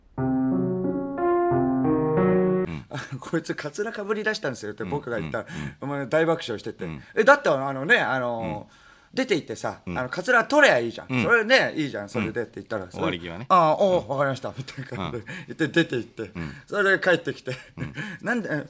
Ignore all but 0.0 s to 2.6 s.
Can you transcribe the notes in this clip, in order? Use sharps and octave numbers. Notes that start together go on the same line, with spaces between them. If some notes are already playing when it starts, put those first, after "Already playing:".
C3
F#3
C#4
F4
C3
D#3
F#3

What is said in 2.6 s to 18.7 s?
あこいつカツラかぶり出したんですよ」って僕が言った。ら、お前大爆笑してて「えだってあのねあのー出て行ってさ、あのカツラ取ればいいじゃん、それねいいじゃん。それでって言ったら、終わり際ね。ああおお分かりました。みたいな感じで言って出て行って、それで帰ってきて、なんで